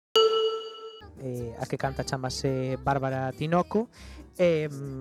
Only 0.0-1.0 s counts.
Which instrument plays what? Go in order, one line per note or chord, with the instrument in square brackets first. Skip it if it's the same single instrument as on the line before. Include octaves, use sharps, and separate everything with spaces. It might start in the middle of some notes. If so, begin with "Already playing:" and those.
[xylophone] A4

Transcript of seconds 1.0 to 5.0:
eh, a que canta chamase Bárbara Tinoco, eh,